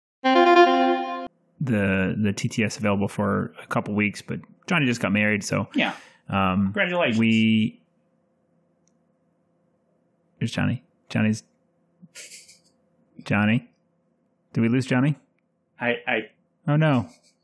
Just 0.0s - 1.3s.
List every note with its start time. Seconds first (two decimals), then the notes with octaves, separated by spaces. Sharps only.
0.25 C4
0.35 F4
0.45 F4
0.56 F4
0.66 C4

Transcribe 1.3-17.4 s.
the the TTS available for a couple weeks, but Johnny just got married, so yeah. Um, Congratulations. We there's Johnny. Johnny's Johnny. Did we lose Johnny? I, I Oh no.